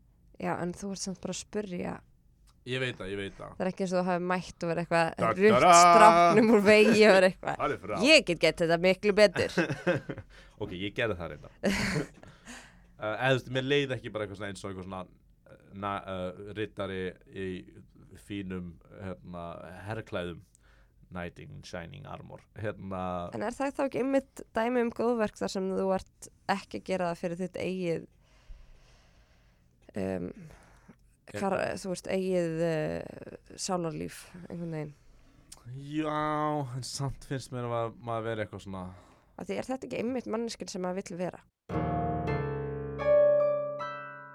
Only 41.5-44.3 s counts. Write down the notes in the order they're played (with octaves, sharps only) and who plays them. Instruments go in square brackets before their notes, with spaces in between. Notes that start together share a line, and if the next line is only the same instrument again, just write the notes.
[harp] F1 A#1 D#2
C#2 A4 C7 E7
C#5 D5 G#5
D6
B5 E6 F#6 G6